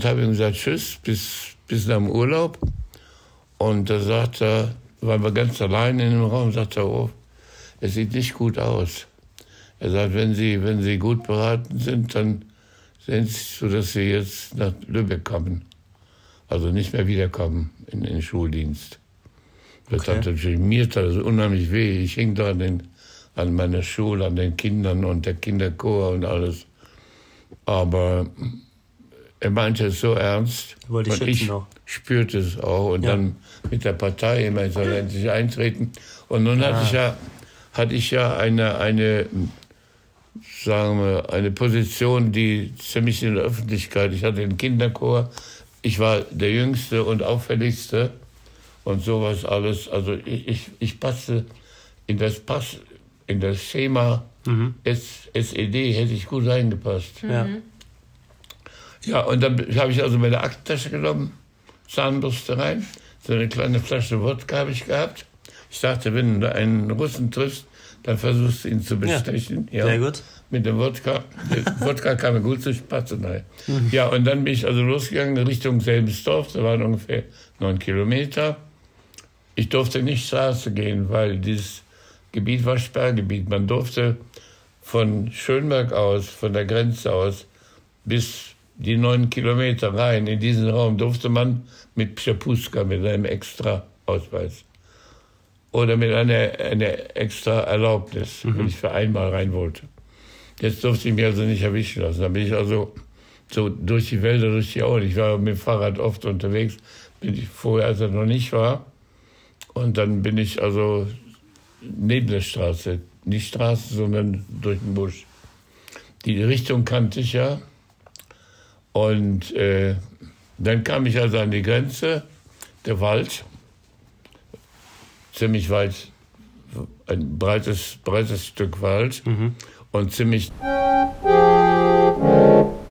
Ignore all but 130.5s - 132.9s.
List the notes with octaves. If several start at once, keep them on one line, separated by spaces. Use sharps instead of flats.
C#4 G5
F3 G4 G#4 G5
D3 D#3 F3 G#3 C#4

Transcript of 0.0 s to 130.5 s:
habe ihm gesagt, tschüss, bis, bis nach dem Urlaub. Und da sagt er, waren wir ganz allein in dem Raum, sagt er, oh, es sieht nicht gut aus. Er sagt, wenn Sie, wenn Sie gut beraten sind, dann sehen Sie zu, dass Sie jetzt nach Lübeck kommen. Also nicht mehr wiederkommen in den Schuldienst. Das Okay. hat natürlich mir tat das unheimlich weh. Ich hing da an, den, an meiner Schule, an den Kindern und der Kinderchor und alles. Aber er meinte es so ernst. Er wollte dich und ich auch. spürte es auch. Und Ja. dann mit der Partei immer soll endlich eintreten. Und nun hatte ich ja, hatte ich ja eine, eine, sagen wir, eine Position, die ziemlich in der Öffentlichkeit, ich hatte den Kinderchor, ich war der Jüngste und Auffälligste und sowas alles. Also ich, ich, ich passte in das Pass, in das Schema S, SED hätte ich gut reingepasst. Ja. Ja, und dann habe ich also meine Aktentasche genommen, Zahnbürste rein, so eine kleine Flasche Wodka habe ich gehabt. Ich dachte, wenn du einen Russen triffst, dann versuchst du ihn zu bestechen. Ja, Sehr gut. Mit dem Wodka. Der Wodka kam mir gut zu Spatzen. Nein. Ja, und dann bin ich also losgegangen Richtung Selmsdorf, da waren ungefähr neun Kilometer. Ich durfte nicht Straße gehen, weil dieses Gebiet war Sperrgebiet. Man durfte von Schönberg aus, von der Grenze aus, bis die neun Kilometer rein in diesen Raum durfte man mit Pschapuska, mit einem extra Ausweis. Oder mit einer, einer extra Erlaubnis, wenn ich für einmal rein wollte. Jetzt durfte ich mich also nicht erwischen lassen. Da bin ich also so durch die Wälder, durch die Auen. Ich war mit dem Fahrrad oft unterwegs, bin ich vorher, als er noch nicht war. Und dann bin ich also neben der Straße, nicht Straße, sondern durch den Busch. Die Richtung kannte ich ja. Und äh, dann kam ich also an die Grenze, der Wald, ziemlich weit, ein breites, breites Stück Wald und ziemlich